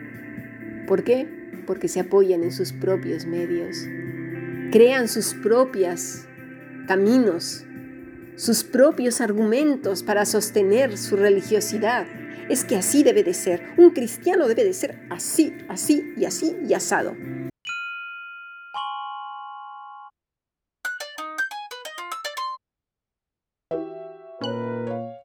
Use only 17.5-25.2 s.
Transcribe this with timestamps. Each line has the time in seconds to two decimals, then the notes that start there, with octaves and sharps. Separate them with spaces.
17.65 F6 D#7 F#7
18.74 G#5 C6 C#6 F#7
20.85 F#6
21.00 D5
21.18 D#4
21.38 G6
21.51 G#5
21.71 B4
21.85 D#5
21.98 F4
22.12 E6
22.25 D5
22.37 C6
23.71 E3 F#4 G4 E5
24.41 A#2 D#3 C#4 A#4 B4 F#6
24.87 C#5 F5